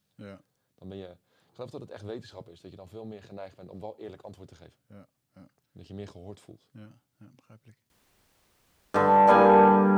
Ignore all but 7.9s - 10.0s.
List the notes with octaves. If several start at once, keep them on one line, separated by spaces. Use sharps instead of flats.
G2 D3
G2 G3 A#3 G#5